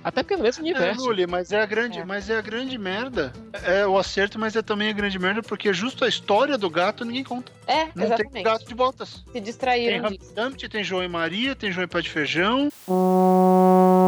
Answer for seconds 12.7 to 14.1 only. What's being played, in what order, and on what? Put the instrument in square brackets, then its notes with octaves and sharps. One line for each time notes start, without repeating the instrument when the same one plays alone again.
[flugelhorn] F#3